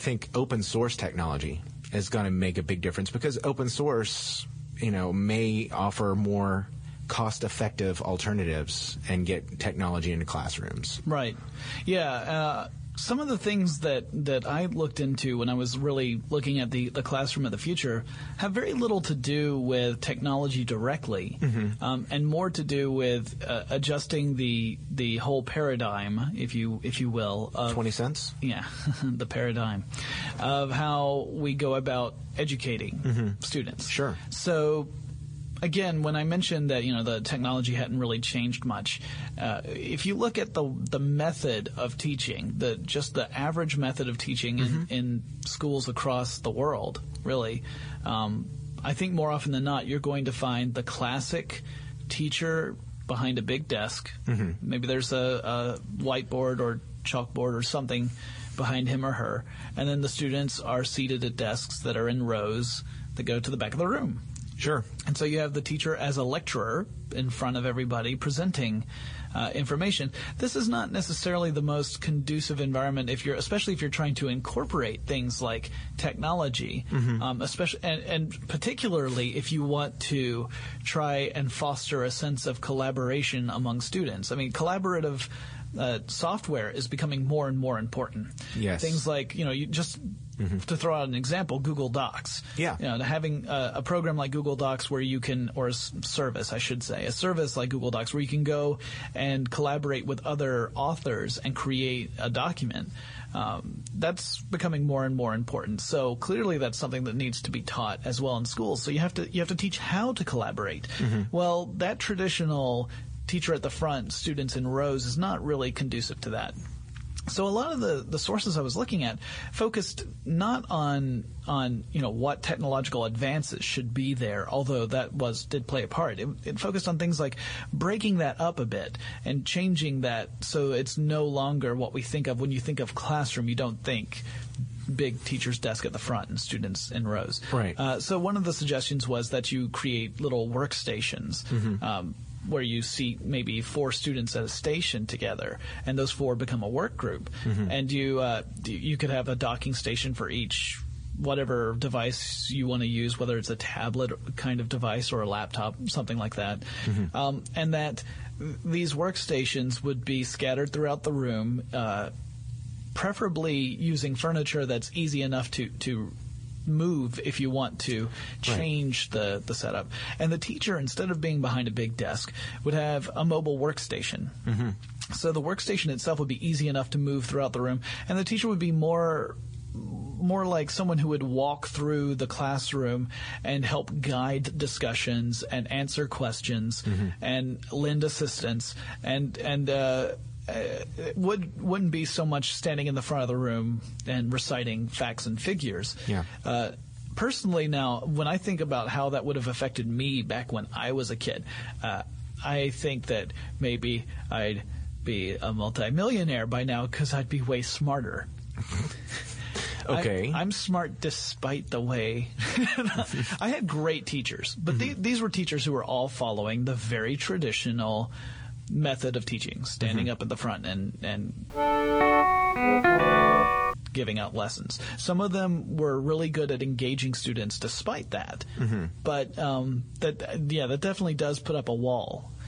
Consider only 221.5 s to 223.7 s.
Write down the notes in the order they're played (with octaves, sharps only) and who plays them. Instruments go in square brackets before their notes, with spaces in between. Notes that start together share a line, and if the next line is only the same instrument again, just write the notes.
[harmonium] D4 A4
[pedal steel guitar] F#4
[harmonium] G#2 [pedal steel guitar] B3
[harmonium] D2 E3 [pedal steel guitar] F4
[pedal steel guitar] F#4 B4 D5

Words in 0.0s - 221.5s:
think open source technology is going to make a big difference because open source, you know, may offer more cost-effective alternatives and get technology into classrooms. Right. Yeah. Uh, some of the things that, that I looked into when I was really looking at the, the classroom of the future have very little to do with technology directly, um, and more to do with uh, adjusting the the whole paradigm, if you if you will, of Twenty cents. yeah, the paradigm of how we go about educating students. Sure. So, again, when I mentioned that you know the technology hadn't really changed much, uh, if you look at the the method of teaching, the just the average method of teaching in, in schools across the world, really, um, I think more often than not, you're going to find the classic teacher behind a big desk. Maybe there's a, a whiteboard or chalkboard or something behind him or her, and then the students are seated at desks that are in rows that go to the back of the room. Sure. And so you have the teacher as a lecturer in front of everybody presenting uh, information. This is not necessarily the most conducive environment if you're, especially if you're trying to incorporate things like technology, um, especially and, and particularly if you want to try and foster a sense of collaboration among students. I mean, collaborative. Uh, software is becoming more and more important. Yes. Things like you know, you just to throw out an example, Google Docs. Yeah. You know, having a, a program like Google Docs where you can, or a service, I should say, a service like Google Docs where you can go and collaborate with other authors and create a document. Um, that's becoming more and more important. So clearly, that's something that needs to be taught as well in schools. So you have to you have to teach how to collaborate. Well, that traditional teacher at the front, students in rows, is not really conducive to that. So a lot of the, the sources I was looking at focused not on on you know what technological advances should be there, although that was did play a part. It, it focused on things like breaking that up a bit and changing that so it's no longer what we think of when you think of classroom. You don't think big teacher's desk at the front and students in rows. Right. Uh, so one of the suggestions was that you create little workstations. Um, where you see maybe four students at a station together, and those four become a work group, and you uh, you could have a docking station for each whatever device you want to use, whether it's a tablet kind of device or a laptop, something like that, um, and that these workstations would be scattered throughout the room. Uh, preferably using furniture that's easy enough to to move if you want to change the the setup. And the teacher, instead of being behind a big desk, would have a mobile workstation. So the workstation itself would be easy enough to move throughout the room, and the teacher would be more more like someone who would walk through the classroom and help guide discussions and answer questions and lend assistance and and uh, uh, it would wouldn't be so much standing in the front of the room and reciting facts and figures. Yeah. Uh, personally, now when I think about how that would have affected me back when I was a kid, uh, I think that maybe I'd be a multimillionaire by now because I'd be way smarter. Okay. I, am smart despite the way. I had great teachers, but the, these were teachers who were all following the very traditional method of teaching, standing up at the front and, and